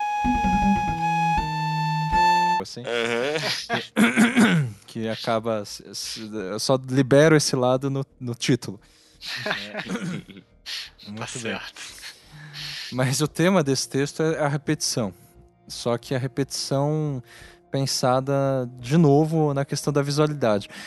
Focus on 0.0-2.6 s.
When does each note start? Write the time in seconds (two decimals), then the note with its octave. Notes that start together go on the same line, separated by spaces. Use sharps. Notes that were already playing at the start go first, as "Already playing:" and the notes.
Already playing: G#5
0.24 B3
0.34 A#3
0.44 F#3
0.53 G#3
0.62 G3
0.75 F#3
0.88 E3
1.00 G#5
1.37 D#3 A5
2.12 F3 A5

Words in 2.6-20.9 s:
assim. Uhum. Que acaba. Eu só libero esse lado no, no título. É. Muito tá bem. Certo. Mas o tema desse texto é a repetição. Só que a repetição pensada de novo na questão da visualidade.